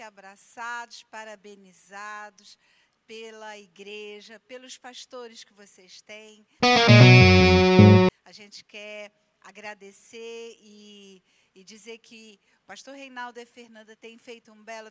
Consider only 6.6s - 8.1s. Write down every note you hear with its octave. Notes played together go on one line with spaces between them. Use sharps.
B3
A#3
A#2 G#3
B2 F#3
F#2
F2
G#2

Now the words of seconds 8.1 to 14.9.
A gente quer agradecer e, e dizer que o pastor Reinaldo e Fernanda têm feito um belo